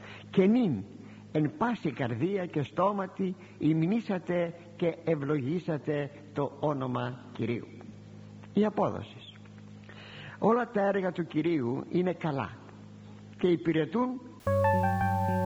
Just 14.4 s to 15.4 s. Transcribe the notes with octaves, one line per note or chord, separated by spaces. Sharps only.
G2 C#5
A5
F#3
G5
G2 G5
F#3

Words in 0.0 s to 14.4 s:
Και νυν εν πάση καρδία και στόματι υμνήσατε και ευλογήσατε το όνομα Κυρίου. Η απόδοση. Όλα τα έργα του Κυρίου είναι καλά και υπηρετούν